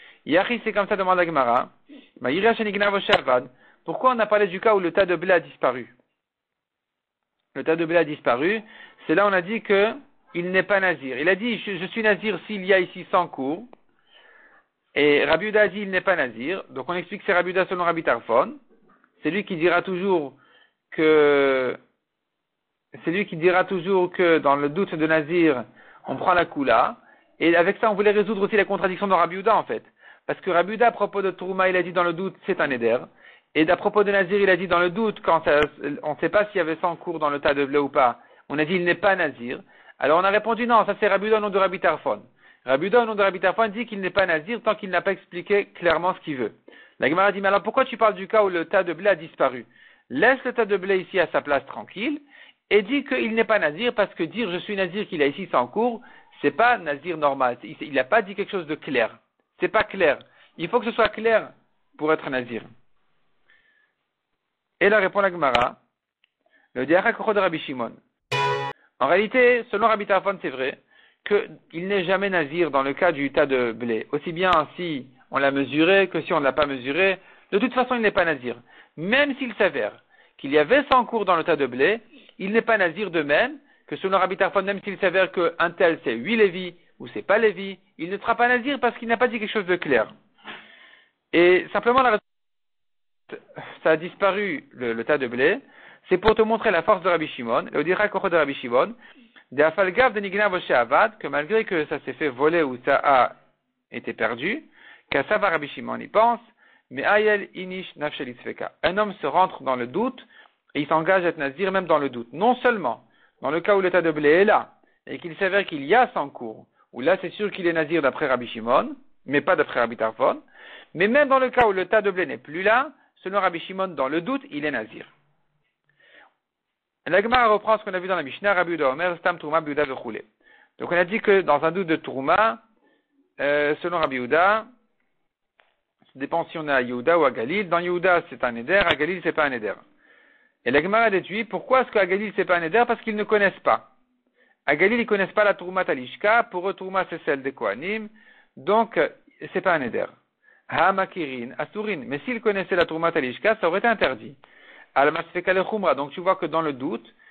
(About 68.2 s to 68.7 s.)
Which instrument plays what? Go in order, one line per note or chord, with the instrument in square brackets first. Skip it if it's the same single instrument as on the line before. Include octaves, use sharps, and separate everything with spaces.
[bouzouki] C#3 B4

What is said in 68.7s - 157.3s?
En réalité, selon Rabbi Tarfon, c'est vrai qu'il n'est jamais nazir dans le cas du tas de blé. Aussi bien si on l'a mesuré que si on ne l'a pas mesuré. De toute façon, il n'est pas nazir. Même s'il s'avère qu'il y avait 100 cours dans le tas de blé, il n'est pas nazir de même que selon Rabbi Tarfon, même s'il s'avère qu'un tel c'est 8 lévis ou c'est pas lévi, il ne sera pas nazir parce qu'il n'a pas dit quelque chose de clair. Et simplement, la ça a disparu le, tas de blé, c'est pour te montrer la force de Rabbi Shimon, le dira de Rabbi Shimon, de Afalgav de Nigna Avad, que malgré que ça s'est fait voler ou ça a été perdu, qu'à ça va Rabbi Shimon y pense, mais Ayel Inish Un homme se rentre dans le doute et il s'engage à être nazir même dans le doute. Non seulement dans le cas où l'état de blé est là et qu'il s'avère qu'il y a 100 cours, où là c'est sûr qu'il est nazir d'après Rabbi Shimon, mais pas d'après Rabbi Tarfon, mais même dans le cas où le tas de blé n'est plus là, selon Rabbi Shimon, dans le doute, il est nazir. La Gemara reprend ce qu'on a vu dans la Mishnah, Rabbi Omer, Stam Trouma, Biuda, Donc on a dit que dans un doute de Trouma, euh, selon Rabbi Uda, ça dépend si on est à Yehuda ou à Galil. Dans Yehuda, c'est un éder, à Galil, c'est pas un éder. Et la Gemara déduit, pourquoi est-ce qu'à Galil, c'est pas un éder? Parce qu'ils ne connaissent pas. À Galil, ils connaissent pas la Tourma Talishka. Pour eux, Tourma, c'est celle des Kohanim. Donc, c'est pas un éder. Hamakirin, Asurin. Mais s'ils connaissaient la Tourma Talishka, ça aurait été interdit. al. Donc, tu vois que dans le doute,